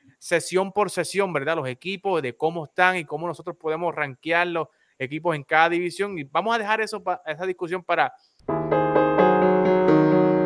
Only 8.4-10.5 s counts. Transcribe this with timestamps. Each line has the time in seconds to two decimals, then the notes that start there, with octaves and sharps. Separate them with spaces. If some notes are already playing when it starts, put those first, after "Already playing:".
8.48 D#2 E4 G#4
8.71 D#3 G#4 C5
8.95 D#3 G#4 C5
9.18 F#3 G#4 C5
9.42 F#3
9.65 F#3
9.88 D#3
10.12 F#3